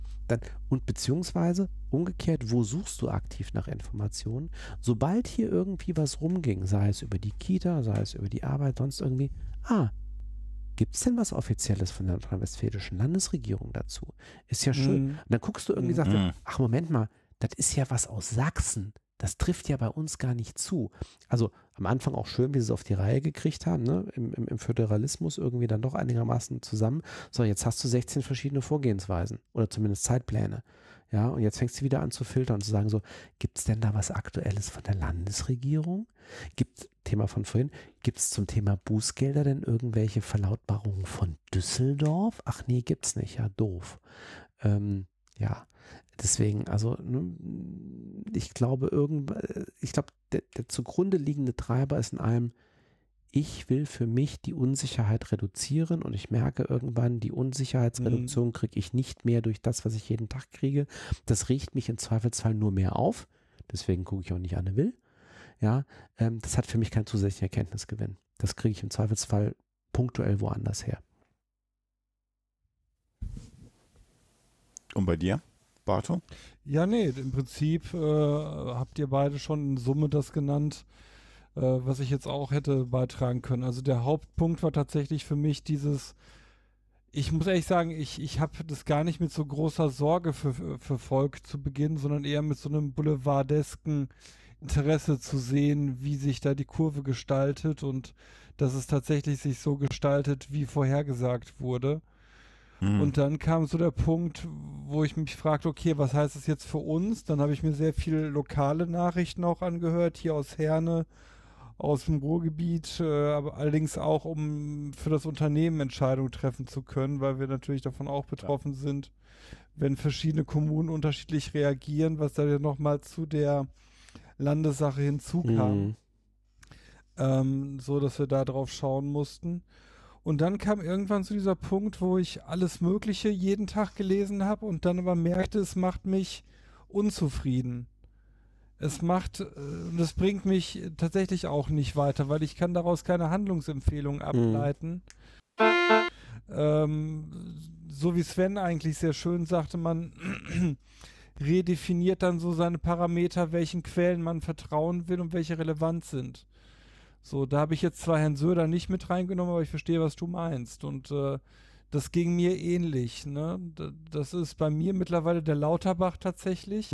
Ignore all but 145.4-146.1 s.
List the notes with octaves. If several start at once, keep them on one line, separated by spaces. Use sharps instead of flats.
A3 F4
A3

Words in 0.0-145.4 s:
Dann, und beziehungsweise umgekehrt, wo suchst du aktiv nach Informationen? Sobald hier irgendwie was rumging, sei es über die Kita, sei es über die Arbeit, sonst irgendwie, ah, gibt es denn was Offizielles von der nordrhein-westfälischen Landesregierung dazu? Ist ja schön. Mhm. Und dann guckst du irgendwie, sagst, mhm. ach Moment mal, das ist ja was aus Sachsen das trifft ja bei uns gar nicht zu. Also am Anfang auch schön, wie sie es auf die Reihe gekriegt haben, ne? Im, im, im Föderalismus irgendwie dann doch einigermaßen zusammen. So, jetzt hast du 16 verschiedene Vorgehensweisen oder zumindest Zeitpläne. Ja, und jetzt fängst du wieder an zu filtern und zu sagen so, gibt es denn da was Aktuelles von der Landesregierung? Gibt, Thema von vorhin, gibt es zum Thema Bußgelder denn irgendwelche Verlautbarungen von Düsseldorf? Ach nee, gibt's nicht, ja, doof. Ähm, ja, deswegen, also ne, ich glaube, irgend, ich glaube, der, der zugrunde liegende Treiber ist in einem, ich will für mich die Unsicherheit reduzieren und ich merke irgendwann, die Unsicherheitsreduktion mhm. kriege ich nicht mehr durch das, was ich jeden Tag kriege. Das riecht mich im Zweifelsfall nur mehr auf. Deswegen gucke ich auch nicht Anne Will. Ja, ähm, das hat für mich keinen zusätzlichen Erkenntnisgewinn. Das kriege ich im Zweifelsfall punktuell woanders her. Und bei dir? Barto? Ja, nee, im Prinzip äh, habt ihr beide schon in Summe das genannt, äh, was ich jetzt auch hätte beitragen können. Also der Hauptpunkt war tatsächlich für mich dieses, ich muss ehrlich sagen, ich, ich habe das gar nicht mit so großer Sorge für, für Volk zu Beginn, sondern eher mit so einem boulevardesken Interesse zu sehen, wie sich da die Kurve gestaltet und dass es tatsächlich sich so gestaltet, wie vorhergesagt wurde. Mhm. Und dann kam so der Punkt, wo ich mich fragte, okay, was heißt das jetzt für uns? Dann habe ich mir sehr viel lokale Nachrichten auch angehört, hier aus Herne, aus dem Ruhrgebiet, äh, aber allerdings auch, um für das Unternehmen Entscheidungen treffen zu können, weil wir natürlich davon auch betroffen ja. sind, wenn verschiedene Kommunen unterschiedlich reagieren, was da ja nochmal zu der Landessache hinzukam. Mhm. Ähm, so dass wir da drauf schauen mussten. Und dann kam irgendwann zu dieser Punkt, wo ich alles Mögliche jeden Tag gelesen habe und dann aber merkte, es macht mich unzufrieden. Es macht, äh, das bringt mich tatsächlich auch nicht weiter, weil ich kann daraus keine Handlungsempfehlung mhm. ableiten.